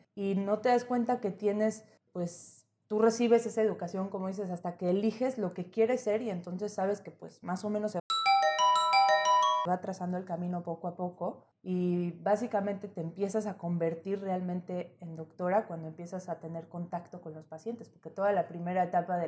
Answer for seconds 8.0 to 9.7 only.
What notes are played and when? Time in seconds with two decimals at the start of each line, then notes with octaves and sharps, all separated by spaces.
8.10 E6
8.26 G5
8.43 D#5
8.59 B5
8.76 E6
8.93 G5
9.09 D#5
9.25 B5
9.43 C#6